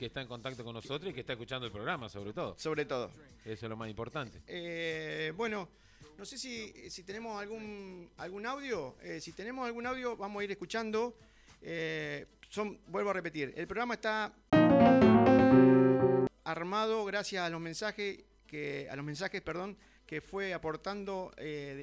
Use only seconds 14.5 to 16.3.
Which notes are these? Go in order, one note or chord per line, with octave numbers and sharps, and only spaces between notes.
A#2 F3 D#4
C#4
A#3
C4
A2 F#3 A3
A#3
C4
C4
C3 F#3
C3 F#3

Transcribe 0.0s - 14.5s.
Que está en contacto con nosotros y que está escuchando el programa, sobre todo. Sobre todo. Eso es lo más importante. Eh, bueno, no sé si, si tenemos algún, algún audio. si tenemos algún audio, vamos a ir escuchando. Eh, son, vuelvo a repetir, el programa está